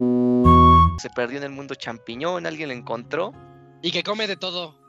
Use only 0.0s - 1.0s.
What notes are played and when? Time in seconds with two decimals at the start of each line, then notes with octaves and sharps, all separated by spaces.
0.01 B2
0.45 E2 C#6